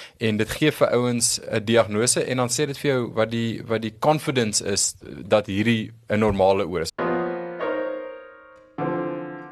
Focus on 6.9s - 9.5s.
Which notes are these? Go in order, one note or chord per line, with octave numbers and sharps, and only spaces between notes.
F3 A#3 B3 B4 C#5 D#5
D#4 A#4 C5 C#5 D#5
D3 E3 F3 C4